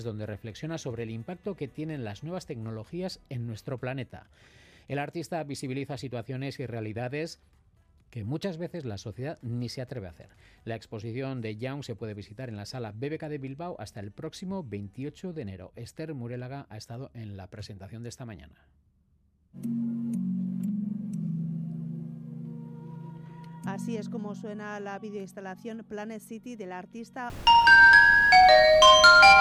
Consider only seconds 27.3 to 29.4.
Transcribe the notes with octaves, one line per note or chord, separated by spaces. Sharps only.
A#5
G6
G#6
F#5
D#5
C6
F6
G5